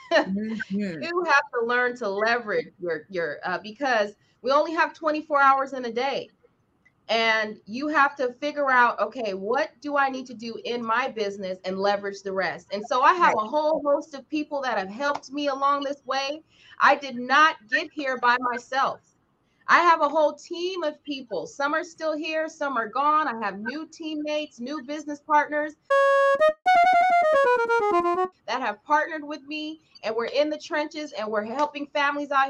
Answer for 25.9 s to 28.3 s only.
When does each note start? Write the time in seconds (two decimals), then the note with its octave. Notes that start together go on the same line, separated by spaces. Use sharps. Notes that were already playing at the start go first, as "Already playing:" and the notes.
Already playing: C#5
26.40 D#5
26.67 F#5
26.75 F5
26.85 F#5
26.93 F5
27.02 F#5
27.11 F5
27.23 D#5
27.34 C#5
27.45 B4
27.57 A#4
27.68 A#4
27.80 G#4
27.92 F4
28.03 F4
28.16 F#4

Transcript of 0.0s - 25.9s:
Mm-hmm. you have to learn to leverage your your uh, because we only have 24 hours in a day and you have to figure out okay what do i need to do in my business and leverage the rest? And so i have a whole host of people that have helped me along this way. I did not get here by myself. I have a whole team of people. Some are still here some are gone. I have new teammates new business partners